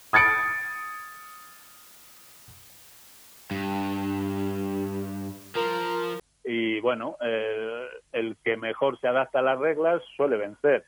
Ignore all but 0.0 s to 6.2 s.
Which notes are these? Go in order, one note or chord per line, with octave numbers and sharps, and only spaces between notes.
D#6 G#6 A6 C#7 D7
G2
F3 A#4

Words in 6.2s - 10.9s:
y bueno, el que mejor se adapta a las reglas suele vencer.